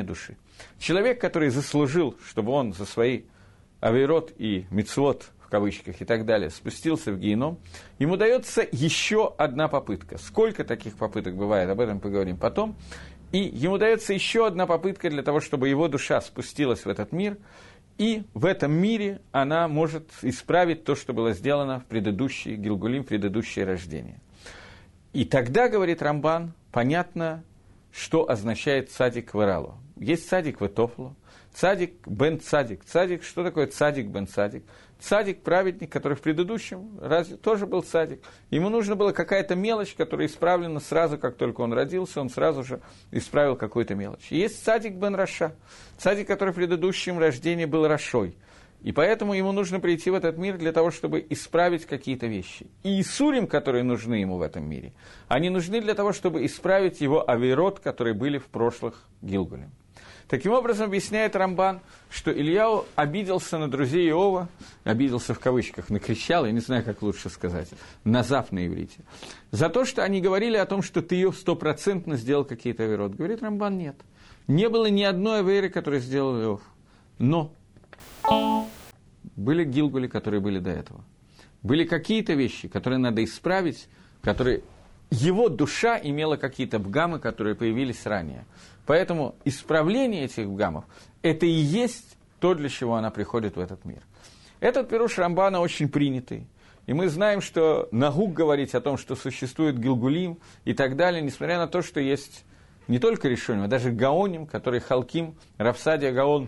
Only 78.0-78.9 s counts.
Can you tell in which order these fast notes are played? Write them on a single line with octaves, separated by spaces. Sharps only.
A4 C#4 A3